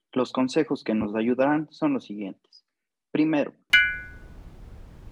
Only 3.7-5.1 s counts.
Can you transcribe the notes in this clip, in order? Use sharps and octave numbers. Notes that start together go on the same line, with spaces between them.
F#6 G#6 C7 D7 F#7